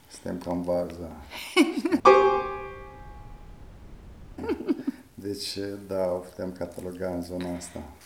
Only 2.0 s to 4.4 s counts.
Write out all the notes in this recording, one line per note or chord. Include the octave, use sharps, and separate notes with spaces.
G4 C5 G#5 C#6 D6